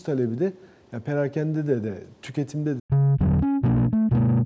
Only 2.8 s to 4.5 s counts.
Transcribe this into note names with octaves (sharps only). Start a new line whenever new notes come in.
C#3
E2 G2 D3 F#3
C#4
B2 F3 A#3 D4
A3
B2 G#3 A#3